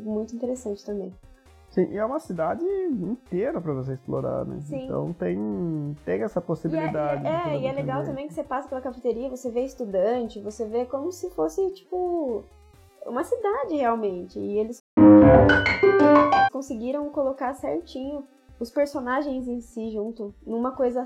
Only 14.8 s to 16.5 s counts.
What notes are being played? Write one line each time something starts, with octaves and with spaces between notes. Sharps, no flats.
G#2
D2
G2
F#6
C7
G4
D4
C#6
G5